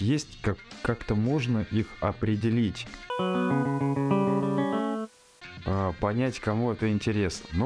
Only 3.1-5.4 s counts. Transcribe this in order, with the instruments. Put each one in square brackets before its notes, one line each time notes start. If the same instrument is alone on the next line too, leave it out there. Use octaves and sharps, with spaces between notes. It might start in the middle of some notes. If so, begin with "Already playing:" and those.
Already playing: [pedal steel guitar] B4
F#3
B3
C#3
C#3
C#3
C#3
G3
C#3
G3
C#4
A3